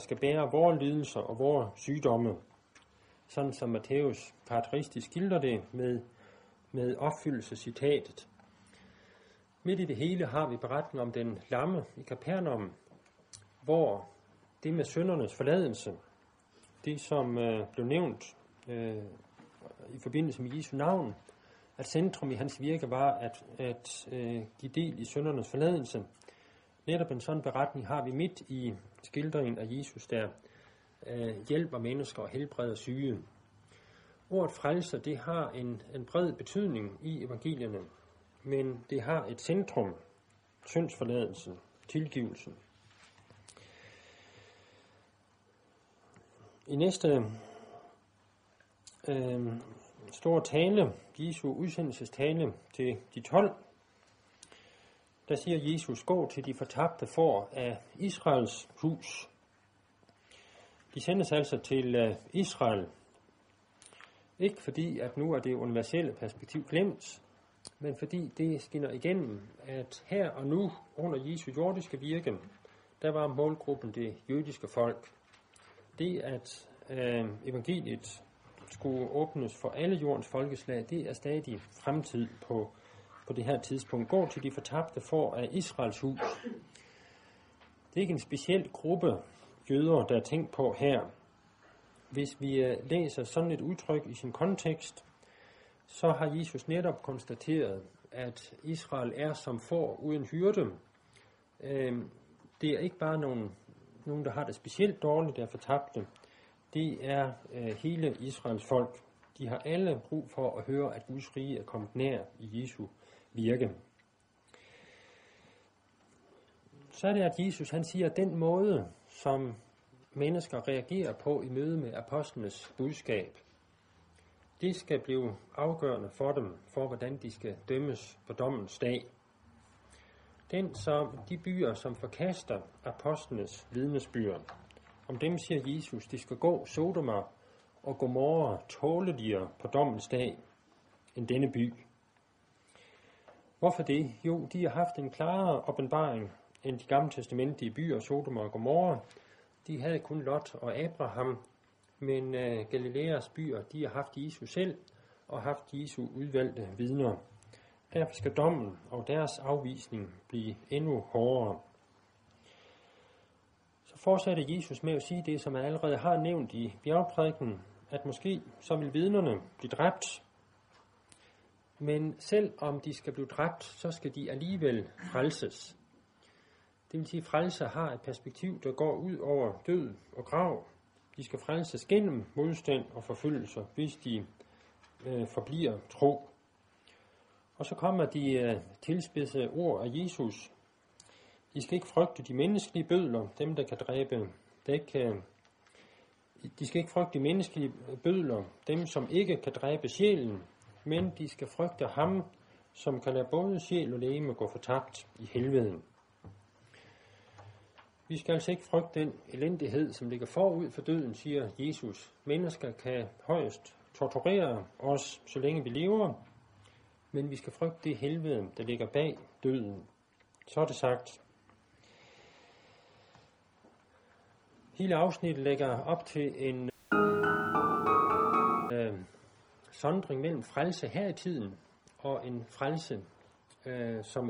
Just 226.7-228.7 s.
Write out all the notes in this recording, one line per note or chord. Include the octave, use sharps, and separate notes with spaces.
G#2 E3 G#3 D#6 F6
E6 F#6
D6 E6
C#6 D#6
D6 E6
C#6 D#6